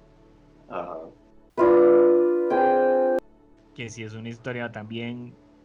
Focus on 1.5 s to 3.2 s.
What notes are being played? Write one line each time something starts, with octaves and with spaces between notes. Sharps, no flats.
D4 F4 B4
C4 G#4 G5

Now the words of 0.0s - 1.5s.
Ajá.